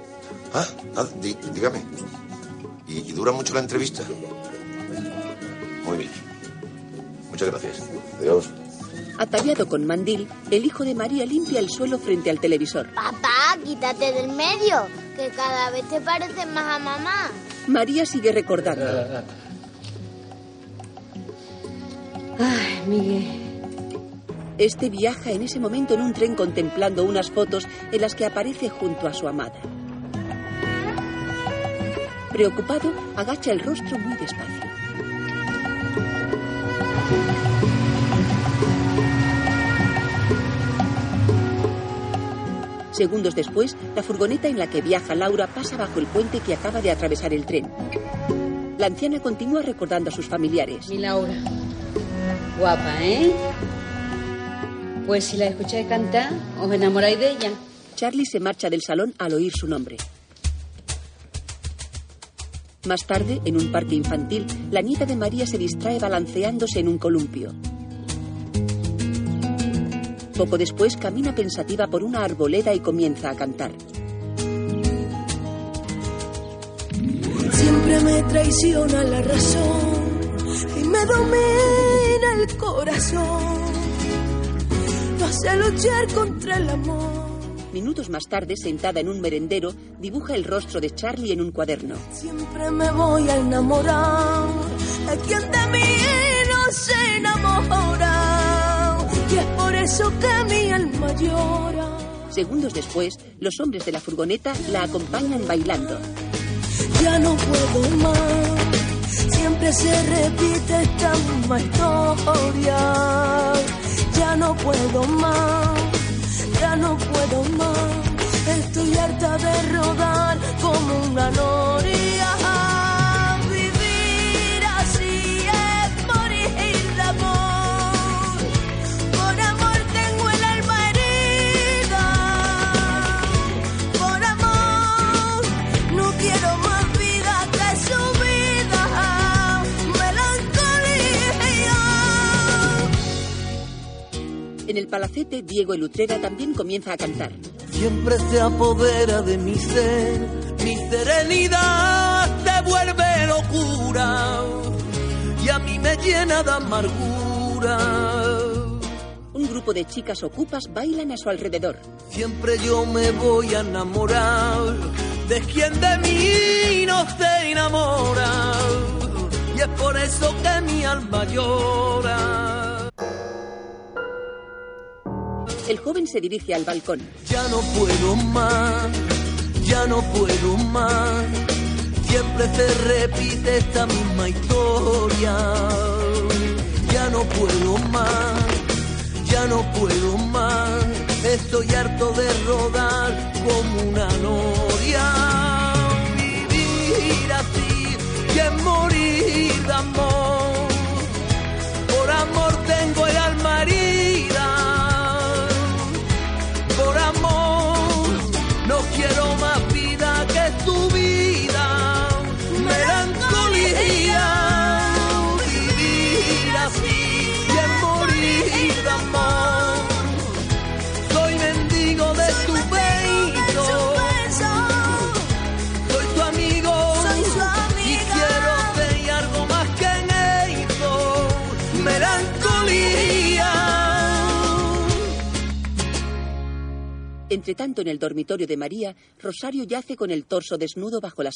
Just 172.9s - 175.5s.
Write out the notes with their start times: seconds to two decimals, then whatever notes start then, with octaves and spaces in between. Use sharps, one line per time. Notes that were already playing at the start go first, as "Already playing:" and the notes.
172.99 C#2 F#2 A#2
173.96 B4 F6
175.06 D#1